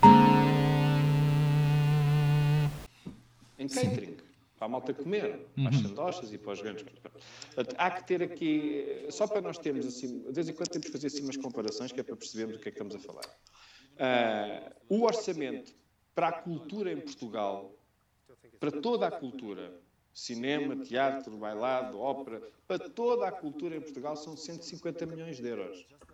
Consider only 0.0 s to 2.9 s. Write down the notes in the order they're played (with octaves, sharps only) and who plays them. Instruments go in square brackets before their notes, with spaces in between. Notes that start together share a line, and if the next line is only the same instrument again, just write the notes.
[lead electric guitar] D3 [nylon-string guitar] G#3 A#3 C4 [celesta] A#5